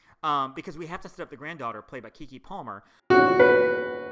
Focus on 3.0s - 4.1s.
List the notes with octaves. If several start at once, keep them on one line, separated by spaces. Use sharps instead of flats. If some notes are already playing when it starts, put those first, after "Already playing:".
F#4
B4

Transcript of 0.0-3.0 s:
um, because we have to set up the granddaughter, played by Keke Palmer,